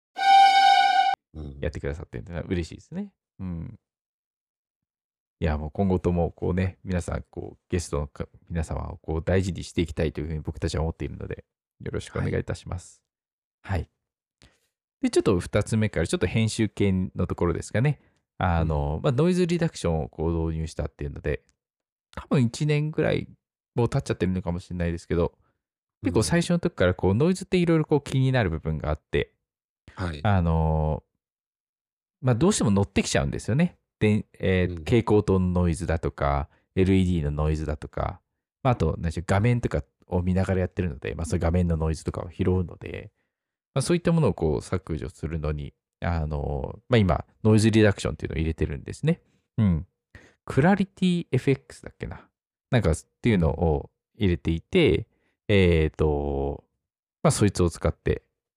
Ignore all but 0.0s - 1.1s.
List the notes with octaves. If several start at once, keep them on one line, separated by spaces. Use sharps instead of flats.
F#5 G5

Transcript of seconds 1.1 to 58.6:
うんやってくださってるのは嬉しいですね。うん。いや、もう今後とも、こうね、皆さん、こう、ゲストのか皆様をこう大事にしていきたいというふうに僕たちは思っているので、よろしくお願いいたします。はい。で、ちょっと二つ目から、ちょっと編集系のところですかね。あの、まあ、ノイズリダクションをこう導入したっていうので、多分1年ぐらい もう経っちゃってるのかもしれないですけど、結構最初の時からこうノイズっていろいろこう気になる部分があって、はい。あのまあどうしても乗ってきちゃうんですよね。で、えーうん蛍光灯のノイズだとか、LED のノイズだとか、まあ、あと、何でしょう画面とかを見ながらやってるので、まあそういう画面のノイズとかを拾うので、まあそういったものをこう削除するのに、あのまあ今、ノイズリダクションっていうのを入れてるんですね。うん。クラリティ FX だっけな。なんかっていうのを入れていて、えっ、と、まあそいつを使って、